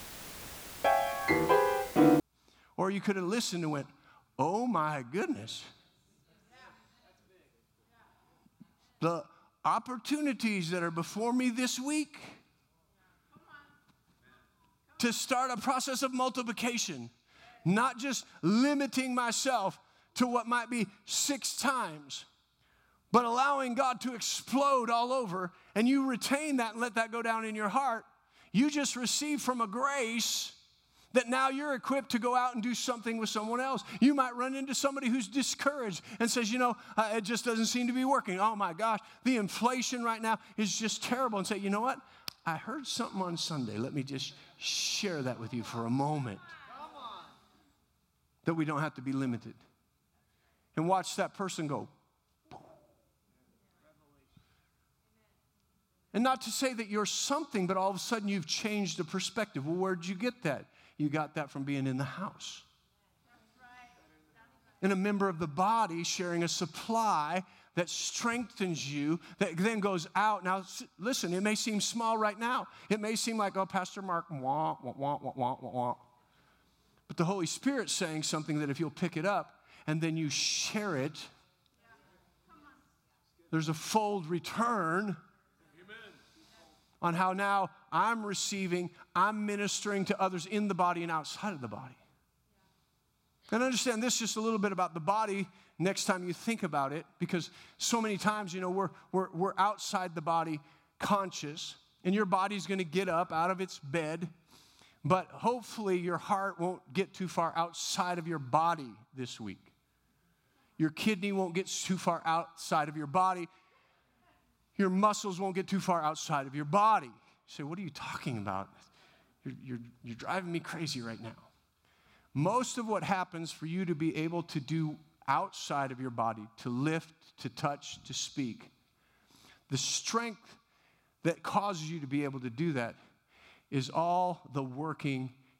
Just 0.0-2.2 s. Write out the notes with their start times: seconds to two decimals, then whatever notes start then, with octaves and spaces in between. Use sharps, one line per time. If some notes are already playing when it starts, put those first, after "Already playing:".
0.84 C#5 E5 F5 G5 G#5
1.28 D#2 E3 B6 C7
1.49 G4 G#4 B4 C5 G5 B5
1.96 D3 D#3 A#3 B3 E4 F4